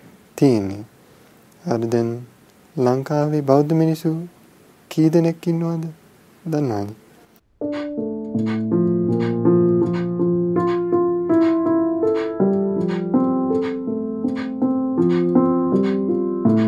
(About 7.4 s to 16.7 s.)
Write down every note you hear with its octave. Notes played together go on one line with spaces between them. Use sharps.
D4
A3
A2
F3
A#2
F3
F3
F3
F4
F4
E4
E4
A4
G3
F3
C4
A4
A3
C4
C4
F3
C4
G3
F4
A2